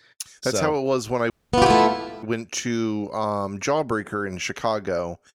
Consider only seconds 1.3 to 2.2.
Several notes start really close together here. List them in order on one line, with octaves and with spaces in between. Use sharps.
B3 F4 G4 E4 A3